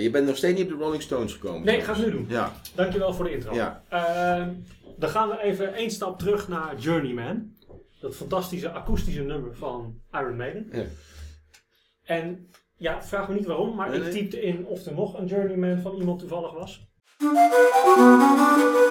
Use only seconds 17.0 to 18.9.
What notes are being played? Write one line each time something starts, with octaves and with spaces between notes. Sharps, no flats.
D4
F5
B4
G5
F#4
B3
C#4
D4
B4
B4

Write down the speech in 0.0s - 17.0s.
Je bent nog steeds niet op de Rolling Stones gekomen. Nee, ik ga het nu doen. Ja, Dankjewel voor de intro. Ja. Ehm, dan gaan we even één stap terug naar Journeyman. Dat fantastische akoestische nummer van Iron Maiden. Ja. En ja, vraag me niet waarom, maar Nee, ik typte in of er nog een Journeyman van iemand toevallig was.